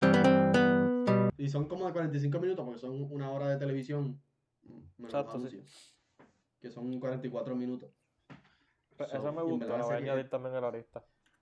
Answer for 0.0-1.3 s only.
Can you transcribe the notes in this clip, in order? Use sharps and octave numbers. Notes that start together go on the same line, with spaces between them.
G2 E3 G3 C4
B3
C4
B3
B2 G3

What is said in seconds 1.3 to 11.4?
Y son como de 45 minutos porque son una hora de televisión. Exacto, sí. Que son 44 minutos. So, Esa me y gusta, la voy a añadir también a la lista.